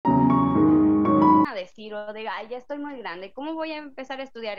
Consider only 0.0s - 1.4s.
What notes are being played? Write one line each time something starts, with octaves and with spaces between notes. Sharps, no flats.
E2 C#3 F#3 C#4 A#5
C#6
G#2 D#3 G#3
G#2 D#3 F#3 C#4 C#6
B5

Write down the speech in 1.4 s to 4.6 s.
a decir? O de, ay, ya estoy muy grande, ¿cómo voy a empezar a estudiar